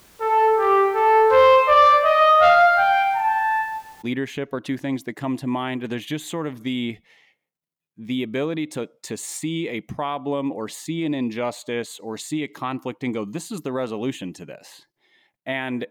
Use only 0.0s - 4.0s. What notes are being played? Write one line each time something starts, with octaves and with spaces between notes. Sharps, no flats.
A4
G4
A4
C5
D5
D#5
F5
G5
A5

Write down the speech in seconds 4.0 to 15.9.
leadership are two things that come to mind. There's just sort of the the ability to to see a problem or see an injustice or see a conflict and go, this is the resolution to this. And